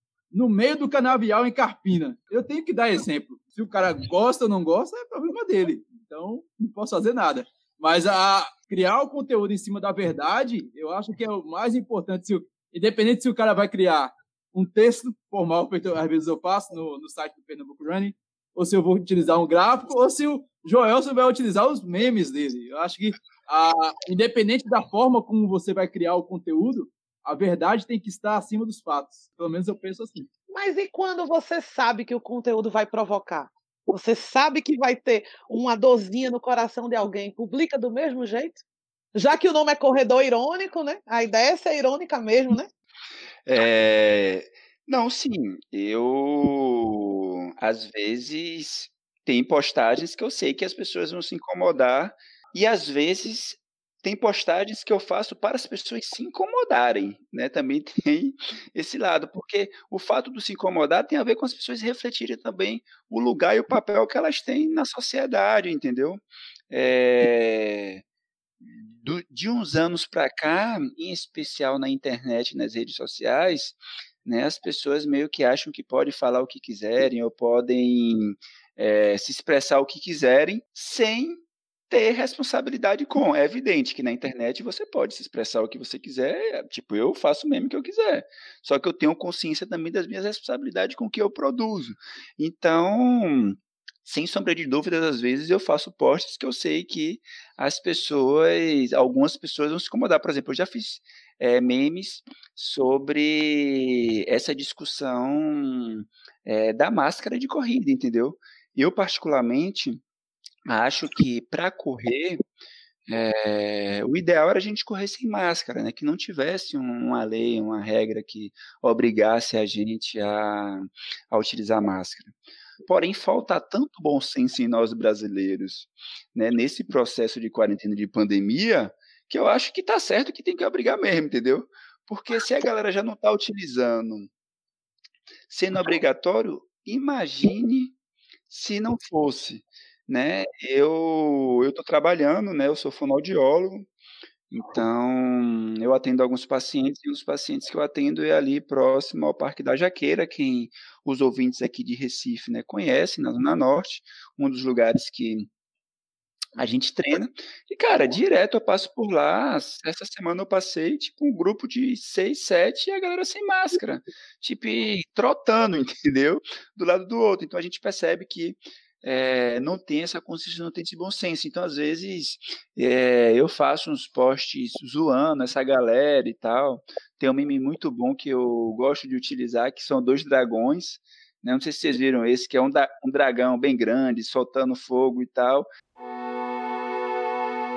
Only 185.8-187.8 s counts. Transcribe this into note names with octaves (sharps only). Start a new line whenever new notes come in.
B3 F#4 A4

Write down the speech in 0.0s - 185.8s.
no meio do canavial em Carpina? Eu tenho que dar exemplo. Se o cara gosta ou não gosta, é problema dele. Então, não posso fazer nada. Mas a criar o conteúdo em cima da verdade, eu acho que é o mais importante. Se, independente se o cara vai criar um texto formal, às vezes eu faço no, no site do Pernambuco Running, ou se eu vou utilizar um gráfico, ou se o Joelson vai utilizar os memes dele. Eu acho que, independente da forma como você vai criar o conteúdo, a verdade tem que estar acima dos fatos. Pelo menos eu penso assim. Mas e quando você sabe que o conteúdo vai provocar? Você sabe que vai ter uma dorzinha no coração de alguém, publica do mesmo jeito? Já que o nome é corredor irônico, né? A ideia é ser irônica mesmo, né? É... Não, sim. Eu, às vezes, tem postagens que eu sei que as pessoas vão se incomodar, e às vezes tem postagens que eu faço para as pessoas se incomodarem, né? Também tem esse lado, porque o fato de se incomodar tem a ver com as pessoas refletirem também o lugar e o papel que elas têm na sociedade, entendeu? É, do, de uns anos para cá, em especial na internet, nas redes sociais, né, as pessoas meio que acham que podem falar o que quiserem ou podem é, se expressar o que quiserem sem ter responsabilidade com. É evidente que na internet você pode se expressar o que você quiser, tipo, eu faço o mesmo que eu quiser. Só que eu tenho consciência também das minhas responsabilidades com o que eu produzo. Então, sem sombra de dúvidas, às vezes eu faço posts que eu sei que as pessoas, algumas pessoas vão se incomodar. Por exemplo, eu já fiz é, memes sobre essa discussão é, da máscara de corrida, entendeu? Eu, particularmente, acho que para correr, é, o ideal era a gente correr sem máscara, né? Que não tivesse uma lei, uma regra que obrigasse a gente a, a utilizar máscara. Porém, falta tanto bom senso em nós brasileiros, né? Nesse processo de quarentena de pandemia, que eu acho que tá certo que tem que obrigar mesmo, entendeu? Porque se a galera já não está utilizando, sendo obrigatório, imagine se não fosse né? Eu eu tô trabalhando, né? Eu sou fonoaudiólogo, então eu atendo alguns pacientes e os pacientes que eu atendo é ali próximo ao Parque da Jaqueira, quem os ouvintes aqui de Recife, né, conhecem, na Zona Norte, um dos lugares que a gente treina. E, cara, direto eu passo por lá. Essa semana eu passei, tipo, um grupo de seis, sete e a galera sem máscara. Tipo, trotando, entendeu? Do lado do outro. Então a gente percebe que é, não tem essa consciência, não tem esse bom senso. Então, às vezes, é, eu faço uns posts zoando essa galera e tal. Tem um meme muito bom que eu gosto de utilizar, que são dois dragões. Né? Não sei se vocês viram esse, que é um, um dragão bem grande, soltando fogo e tal,